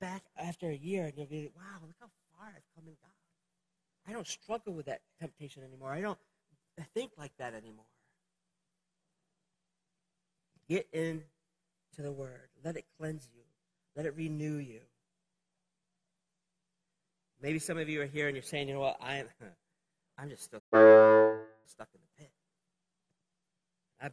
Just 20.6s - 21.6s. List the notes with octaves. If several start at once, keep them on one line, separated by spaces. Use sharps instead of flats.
A2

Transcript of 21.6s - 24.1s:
stuck in the pit. I've